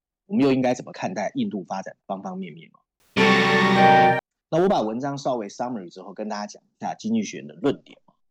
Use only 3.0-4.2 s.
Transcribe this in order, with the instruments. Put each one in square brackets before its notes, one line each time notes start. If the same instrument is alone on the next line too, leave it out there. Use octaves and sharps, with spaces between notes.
[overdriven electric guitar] C3 F#3 [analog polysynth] G3 C#6 A#6 [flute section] A4
[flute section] A#4 D5 D#5 [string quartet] G5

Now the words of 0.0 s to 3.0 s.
我们又应该怎么看待印度发展方方面面？